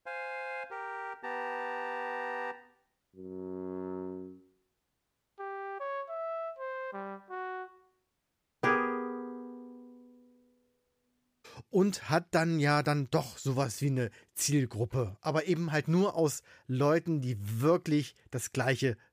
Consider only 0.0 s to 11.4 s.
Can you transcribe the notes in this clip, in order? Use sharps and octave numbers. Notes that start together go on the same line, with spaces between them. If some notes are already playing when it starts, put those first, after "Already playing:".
C5 F5 G#5
G4 A#4
B3 G4 A5 A#5
F#2
G4
C#5
E5
C5
G3
F#4
B3 G4 G#4 A#4